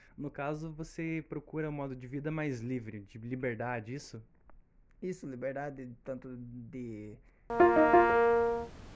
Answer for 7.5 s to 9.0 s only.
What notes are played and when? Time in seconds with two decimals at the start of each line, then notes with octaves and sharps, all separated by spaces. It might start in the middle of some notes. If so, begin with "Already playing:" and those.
Already playing: A#3
7.60 F4
7.76 D#4
7.93 F4
8.10 A#4